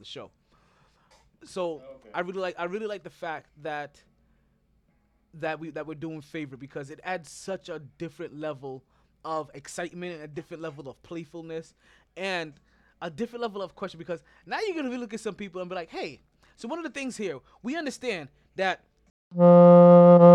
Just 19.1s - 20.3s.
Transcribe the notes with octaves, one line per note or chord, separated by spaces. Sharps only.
F3
F3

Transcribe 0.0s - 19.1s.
the show. So I really like I really like the fact that that we that we're doing favorite because it adds such a different level of excitement and a different level of playfulness and a different level of question because now you're gonna be look at some people and be like, hey, so one of the things here, we understand that